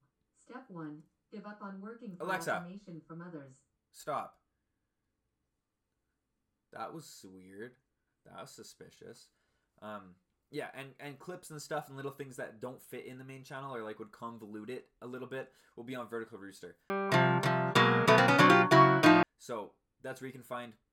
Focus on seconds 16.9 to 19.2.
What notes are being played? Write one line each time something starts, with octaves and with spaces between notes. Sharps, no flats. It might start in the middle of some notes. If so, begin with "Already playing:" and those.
Already playing: G3
C3 F3
C3 F3
B2 F#3 G#3 A#3
B2 F#3 A3 B3
A#3 C4
B3 C#4
B2 F#3 C4 D4
F4 G4
C#3 F#3 E4 F#4
A2 F3 D#4 F4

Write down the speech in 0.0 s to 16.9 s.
Step 1. Give up on working for Alexa. information from others. Stop. That was weird. That was suspicious. Um, yeah, and and clips and stuff and little things that don't fit in the main channel or like would convolute it a little bit will be on Vertical Rooster.